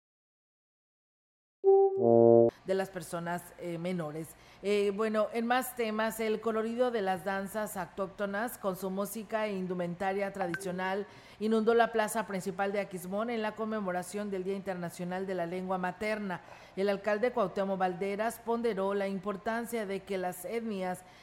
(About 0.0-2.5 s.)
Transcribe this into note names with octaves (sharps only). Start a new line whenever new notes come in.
G4
A#2